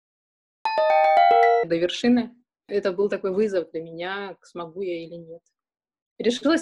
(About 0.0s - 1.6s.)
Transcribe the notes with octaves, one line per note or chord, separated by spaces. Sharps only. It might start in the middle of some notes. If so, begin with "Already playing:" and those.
A5
D#5
G5
G5
F5
A#4
B6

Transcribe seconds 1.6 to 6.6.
до вершины. Это был такой вызов для меня, смогу я или нет. Решилась